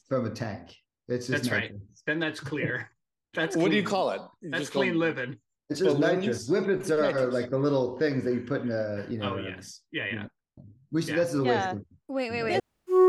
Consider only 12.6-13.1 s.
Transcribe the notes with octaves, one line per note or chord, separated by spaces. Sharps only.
F#4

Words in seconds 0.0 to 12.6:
from a tank it's just That's right. nitrous. then that's clear. That's what do you call it? You That's just call- clean living. It's just Balloons? nitrous. Whippets are Nitrous. like the little things that you put in a, you know. Oh yes, yeah, yeah, We should. Yeah. This is. Yeah. of- Wait, wait, wait.